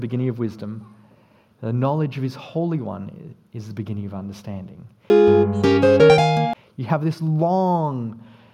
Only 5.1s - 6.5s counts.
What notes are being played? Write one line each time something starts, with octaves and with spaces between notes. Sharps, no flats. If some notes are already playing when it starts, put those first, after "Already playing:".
Already playing: G#3 F4 G#4
G2
C#4 G4 A#4
G#4 C5
D#3 A#4 C#5
G5
F5 G#5
A#3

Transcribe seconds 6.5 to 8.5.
You have this long